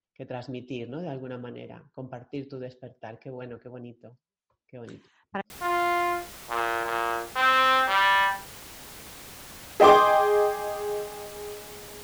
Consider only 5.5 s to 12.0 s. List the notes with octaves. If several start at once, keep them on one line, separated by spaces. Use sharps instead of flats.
F4
A#2
A#2
C4
G3
G#4 D#5 G5 C6 D6